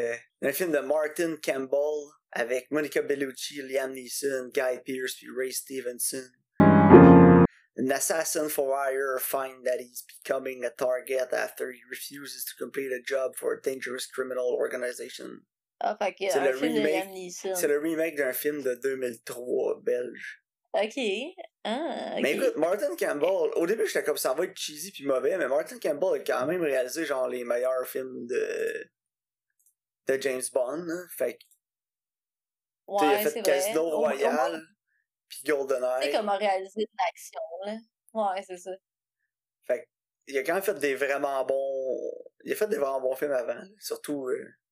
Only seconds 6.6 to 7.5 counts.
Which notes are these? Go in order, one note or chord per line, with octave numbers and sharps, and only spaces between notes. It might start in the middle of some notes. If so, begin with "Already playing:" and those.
Already playing: G2 E3 G#3 C#4
F2 C#3 F3 A#3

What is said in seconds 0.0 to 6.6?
un film de Martin Campbell avec Monica Bellucci, Liam Neeson, Guy Pearce puis Ray Stevenson.